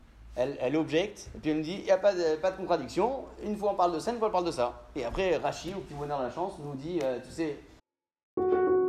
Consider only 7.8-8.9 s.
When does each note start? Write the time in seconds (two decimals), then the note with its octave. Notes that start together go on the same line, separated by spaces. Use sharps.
8.37 F#4
8.52 F#4
8.67 F#4